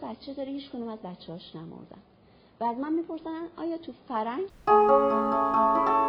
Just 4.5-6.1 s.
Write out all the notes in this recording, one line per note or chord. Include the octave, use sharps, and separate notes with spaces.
A3 G#4
C#4
A3
A3
A3
E4
A4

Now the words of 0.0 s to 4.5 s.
بچه داره هیچ کنوم از بچه هاش نمردن. و از من می‌پرسن آیا تو فرنگ